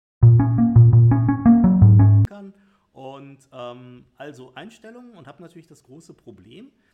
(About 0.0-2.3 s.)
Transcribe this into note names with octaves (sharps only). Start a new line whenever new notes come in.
A#2
C#4
A#3
A#2
A#2
C#4
C#4
A#3
F#3
G#2
C#4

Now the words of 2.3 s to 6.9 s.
kann. Und ähm, also Einstellungen und habe natürlich das große Problem,